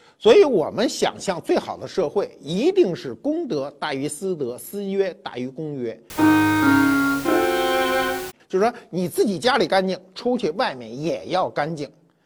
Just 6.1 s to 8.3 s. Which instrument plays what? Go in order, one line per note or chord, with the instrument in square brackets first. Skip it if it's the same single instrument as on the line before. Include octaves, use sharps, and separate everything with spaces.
[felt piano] G#2 D#3 [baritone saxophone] D#4 [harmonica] D#5
[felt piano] C#3 [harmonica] A#4 C#5 F5
[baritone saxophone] C4 [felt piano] F4 A4 [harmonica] F#4 G5